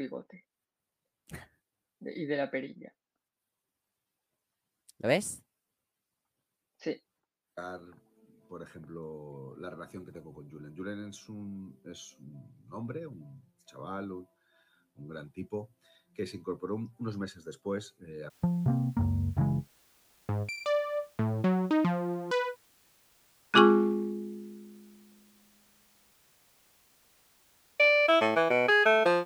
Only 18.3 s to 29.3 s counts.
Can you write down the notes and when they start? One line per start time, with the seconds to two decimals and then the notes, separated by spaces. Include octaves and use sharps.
18.43 F3
18.66 C3 A#3 C4
18.97 C#2 F#2 A#3
19.37 F#1 C#3 E3 G#3
20.29 G#2
20.49 D7
20.66 D5
21.19 A2
21.44 F#3
21.71 D#4
21.84 F3
22.31 B4
23.54 G#3 C4 F4 G#4 G#5 C#6
27.80 D5
28.08 E4
28.21 A2
28.36 E3
28.50 B2
28.69 G#4
28.86 A3
29.05 F3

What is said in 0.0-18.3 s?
bigote. De- y de la perilla. ¿Lo ves? Sí. Por ejemplo, la relación que tengo con Julen. Julen es un, es un hombre, un chaval, un, un gran tipo, que se incorporó un- unos meses después eh, a